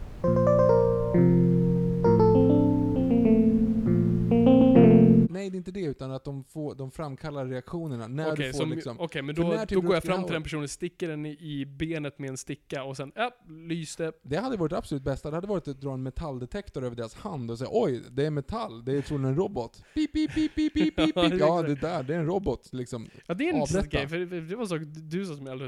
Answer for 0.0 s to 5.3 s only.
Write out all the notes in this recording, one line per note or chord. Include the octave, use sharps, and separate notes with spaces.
A#2 F3 C5
C5
D5
C5
A#4
C3 F3
A2 F3 A#4
A4
C4
D4
A#2 F3 C4
A#3
A3
A#2 F3
A#3
C4
C4
C3 F3 A#3
A3
A#3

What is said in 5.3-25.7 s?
Nej, det är inte det, utan att de, får, de framkallar reaktionerna. När Okej, du får som- liksom... okej, men för då, till då går jag fram till den personen, sticker den i, i benet med en sticka och sen, ja, lyste. Det hade varit det absolut bästa. Det hade varit att dra en metalldetektor över deras hand och säga oj, det är metall, det är troligen en robot. Pip, pip, pip, pip, pip, pip, pip. Ja, det där, det är en robot liksom. Ja, det är en intressant grej, för det var så du sa som jag aldrig